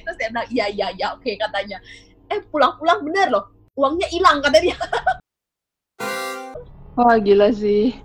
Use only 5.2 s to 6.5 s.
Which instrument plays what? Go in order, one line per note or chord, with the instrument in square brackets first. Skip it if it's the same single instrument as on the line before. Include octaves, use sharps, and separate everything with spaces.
[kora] C4 B4 [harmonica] G4 F5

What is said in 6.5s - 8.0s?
Wah gila sih.